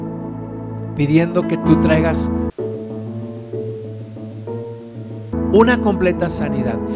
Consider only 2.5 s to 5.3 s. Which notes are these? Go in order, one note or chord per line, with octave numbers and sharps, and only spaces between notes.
A2 A4
A2
A2
A#2
A#2
A#2
A2 A4
A2
A2
A2
A2
A2
A#2 A#4
A#2
A#2
A2
A2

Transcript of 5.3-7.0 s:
una completa sanidad,